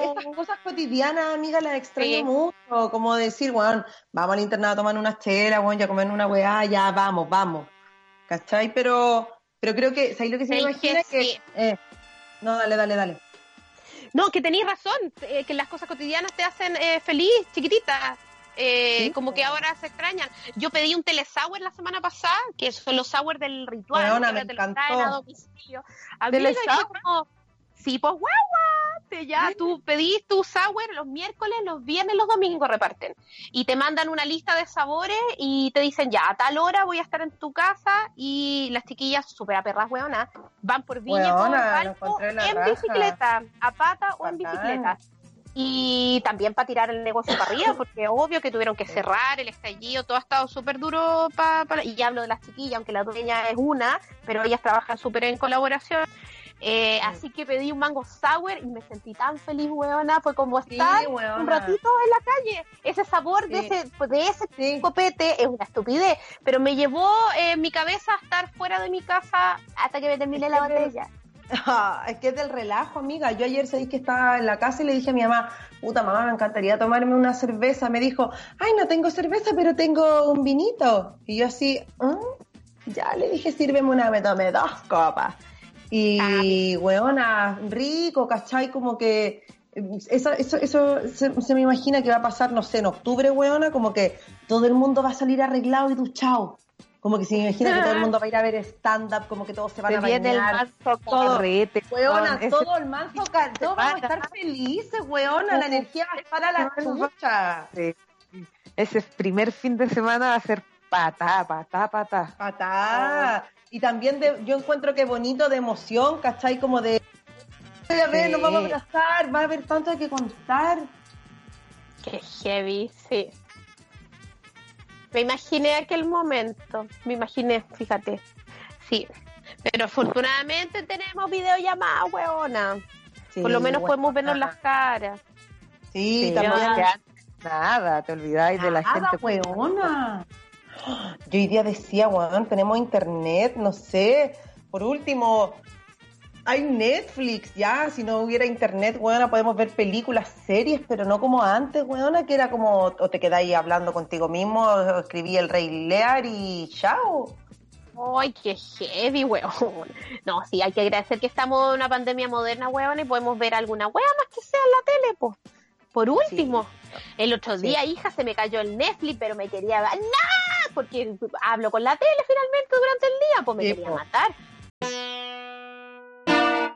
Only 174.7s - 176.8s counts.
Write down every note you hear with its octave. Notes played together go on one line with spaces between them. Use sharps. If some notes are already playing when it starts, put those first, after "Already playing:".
B3
A#3 D4 E4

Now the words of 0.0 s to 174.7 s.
Estas cosas cotidianas, amiga, las extraño Sí. mucho. Como decir, weón, vamos al internado a tomar unas chelas, weón, ya comer una weá, ya vamos, vamos. ¿Cachai? Pero, pero creo que, ¿sabes lo que se me ¿Sabes imagina? que sí? eh, no, dale, dale, dale. No, que tenéis razón, eh, que las cosas cotidianas te hacen eh, feliz, chiquitita. Eh, Sí, como que ahora se extrañan. Yo pedí un telesour la semana pasada, que son los sour del ritual, Weona, que me encantó. a domicilio. ¿Telesour? fue como, sí, pues guagua, te- ya tú pedís tu sour los miércoles, los viernes, los domingos reparten. Y te mandan una lista de sabores y te dicen, ya, a tal hora voy a estar en tu casa y las chiquillas, súper aperras, weona, van por Viña y por la en raja. bicicleta, a pata o en bicicleta. Y también para tirar el negocio para arriba, porque obvio que tuvieron que cerrar el estallido, todo ha estado súper duro para... y ya hablo de las chiquillas, aunque la dueña es una, pero ellas trabajan súper en colaboración. Eh, Así que pedí un mango sour y me sentí tan feliz, weona, fue como estar un ratito en la calle. Ese sabor de ese, pues, de ese Sí. copete es una estupidez, pero me llevó eh, mi cabeza a estar fuera de mi casa hasta que me terminé la Es botella. Ah, es que es del relajo, amiga. Yo ayer sabéis que estaba en la casa y le dije a mi mamá, puta mamá, me encantaría tomarme una cerveza. Me dijo, ay, no tengo cerveza, pero tengo un vinito. Y yo así, "¿Mm?". ya le dije, sírveme una, me tomé dos copas. Y, weona, rico, ¿cachai? Como que eso, eso, eso se, se me imagina que va a pasar, no sé, en octubre, weona, como que todo el mundo va a salir arreglado y duchado. Como que se me imagina que todo el mundo va a ir a ver stand-up, como que todos se van Se a viene el manso todo. carrete, Weona, ese- todo el manso, ca- todos vamos a estar felices, weona, la energía va a estar a la chucha. Sí. Ese primer fin de semana va a ser patá, patá, patá. Patá. Y también de, yo encuentro que bonito de emoción, ¿cachai? Como de, "Ay, a ver, Sí. nos vamos a abrazar, va a haber tanto que contar. Qué heavy, sí. Me imaginé aquel momento, me imaginé, fíjate. Sí. Pero afortunadamente tenemos videollamadas, weona. Por lo menos podemos vernos las caras. Sí, Sí, también. Nada, te olvidáis de la Nada, gente. weona. Yo hoy día decía, weón, tenemos internet, no sé. Por último, hay Netflix, ya. Si no hubiera internet, weona, podemos ver películas, series, pero no como antes, weona, que era como, o te quedáis hablando contigo mismo, o escribí el Rey Lear y chao. Ay, qué heavy, weón. No, sí, hay que agradecer que estamos en una pandemia moderna, weón, y podemos ver alguna weá más que sea en la tele, pues. Por último, el otro Sí. día, hija, se me cayó el Netflix, pero me quería nada, porque hablo con la tele finalmente durante el día, pues me Sí, quería po. matar.